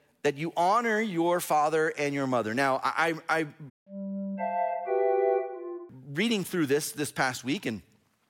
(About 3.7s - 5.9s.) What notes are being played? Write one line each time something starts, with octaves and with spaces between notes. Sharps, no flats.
G3
C5 E5 F5 A5
F#4 G4 B4 E5 G5
F4